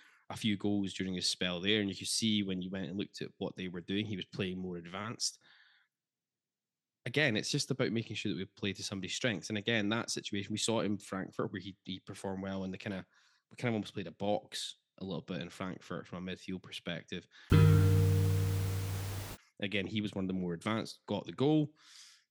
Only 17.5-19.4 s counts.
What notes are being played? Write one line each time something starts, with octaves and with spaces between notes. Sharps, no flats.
G2 D#3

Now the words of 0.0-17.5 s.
a few goals during his spell there. And you could see when you went and looked at what they were doing, he was playing more advanced again, it's just about making sure that we play to somebody's strengths. And again, that situation we saw in Frankfurt where he, he performed well and the kind of we kind of almost played a box a little bit in Frankfurt from a midfield perspective.